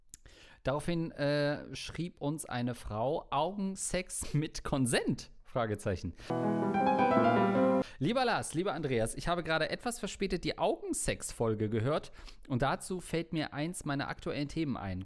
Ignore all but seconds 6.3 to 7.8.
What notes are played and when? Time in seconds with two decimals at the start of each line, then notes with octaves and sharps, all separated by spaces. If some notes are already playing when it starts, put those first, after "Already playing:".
Already playing: B2 E3 F#5
6.43 G#3
6.62 G3
6.74 G5
6.80 C4
6.86 G#5
6.99 B3 G5
7.11 E5
7.17 A#2
7.24 F5
7.36 G3
7.55 C4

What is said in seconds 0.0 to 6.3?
Daraufhin äh, schrieb uns eine Frau Augensex mit Konsent. Fragezeichen.